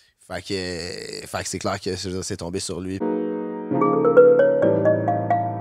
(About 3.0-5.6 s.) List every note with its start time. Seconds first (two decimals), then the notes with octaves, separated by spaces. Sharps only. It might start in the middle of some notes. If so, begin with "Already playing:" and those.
Already playing: F#3 A#3 D#4 G#4 B4
3.71 C#3 F3 A#3 D#4
3.81 G#4
3.93 A4
4.05 A#4
4.17 B4
4.39 C#5
4.62 A2 E3 G3 C4 D#4 D5
4.85 D#5
5.08 F5
5.30 F5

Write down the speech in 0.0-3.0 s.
Fait que, fait que c'est clair que c'est tombé sur lui.